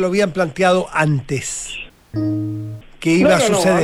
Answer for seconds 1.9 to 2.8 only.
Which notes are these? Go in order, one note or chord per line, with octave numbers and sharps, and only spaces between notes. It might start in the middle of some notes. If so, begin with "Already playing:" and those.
A2 D#4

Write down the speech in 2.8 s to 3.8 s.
Que iba No, a no, no, suceder?